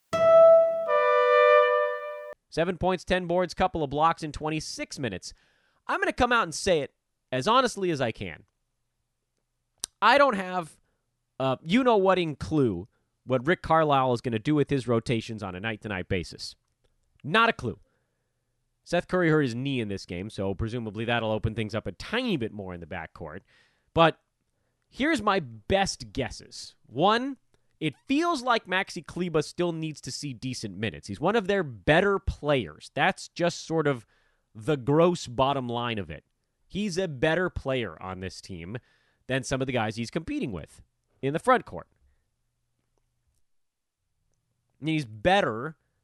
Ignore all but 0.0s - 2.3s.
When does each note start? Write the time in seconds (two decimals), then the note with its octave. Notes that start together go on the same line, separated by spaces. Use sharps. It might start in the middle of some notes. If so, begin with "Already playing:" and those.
0.13 E5
0.88 B4 D5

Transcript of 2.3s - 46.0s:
Seven points, 10 boards, couple of blocks in 26 minutes. I'm going to come out and say it as honestly as I can. I don't have, you know what, in clue what Rick Carlisle is going to do with his rotations on a night to night basis. Not a clue. Seth Curry hurt his knee in this game, so presumably that'll open things up a tiny bit more in the backcourt. But here's my best guesses. One, it feels like Maxi Kleber still needs to see decent minutes. He's one of their better players. That's just sort of the gross bottom line of it. He's a better player on this team than some of the guys he's competing with in the front court. And he's better